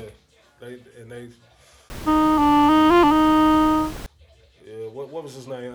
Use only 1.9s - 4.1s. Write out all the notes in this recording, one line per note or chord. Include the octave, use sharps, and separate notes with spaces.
D#4
D4
D#4
F4
D4
D#4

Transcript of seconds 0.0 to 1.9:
Yeah, they and they.